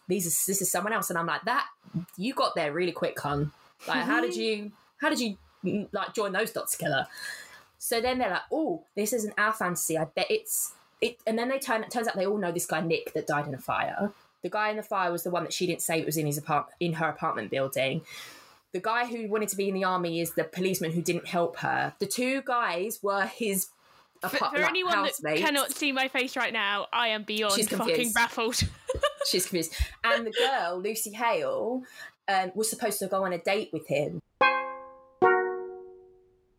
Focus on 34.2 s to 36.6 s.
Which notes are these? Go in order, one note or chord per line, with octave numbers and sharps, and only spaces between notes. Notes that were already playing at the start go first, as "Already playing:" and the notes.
C5 G#5 C#6
F#4 A#4